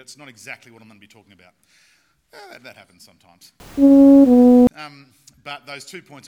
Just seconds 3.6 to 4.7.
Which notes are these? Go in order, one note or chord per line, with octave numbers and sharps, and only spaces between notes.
C#4
B3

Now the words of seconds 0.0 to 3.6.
it's not exactly what I'm going to be talking about. Uh, that, happens sometimes.